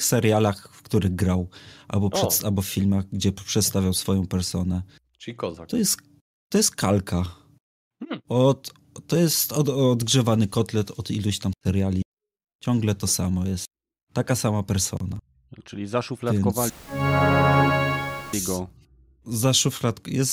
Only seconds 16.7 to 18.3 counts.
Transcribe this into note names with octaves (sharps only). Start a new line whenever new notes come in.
F2 C#3 G#3 C#4 C#5